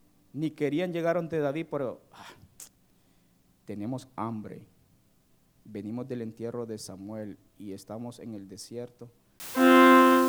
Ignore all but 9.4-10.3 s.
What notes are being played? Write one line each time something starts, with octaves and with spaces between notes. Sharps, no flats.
C4 F4